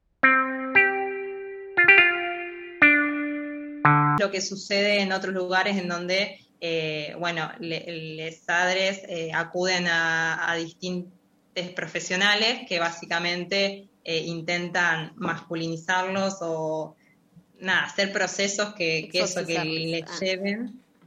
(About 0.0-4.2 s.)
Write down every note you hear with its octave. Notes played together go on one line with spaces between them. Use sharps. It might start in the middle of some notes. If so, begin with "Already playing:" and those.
C4
G4
F4
G4
F4
D4
D3